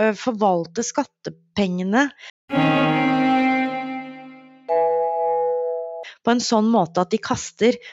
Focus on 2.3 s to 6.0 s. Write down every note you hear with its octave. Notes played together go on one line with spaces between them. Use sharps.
D#3 C4 C#4
C4
B4 E5 G#5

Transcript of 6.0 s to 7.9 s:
på en sånn måte at de kaster